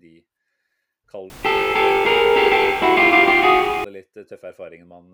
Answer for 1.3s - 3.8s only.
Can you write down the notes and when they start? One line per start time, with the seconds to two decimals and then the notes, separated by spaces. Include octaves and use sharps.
1.45 G4 A4
1.75 G4 A4
2.06 G#4 A#4
2.36 G4 A4
2.51 G4 A4
2.82 E4 F#4
2.97 F4 G4
3.13 F4 G4
3.28 F4 G4
3.43 F#4 G#4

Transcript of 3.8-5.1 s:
det litt tøffe erfaringene man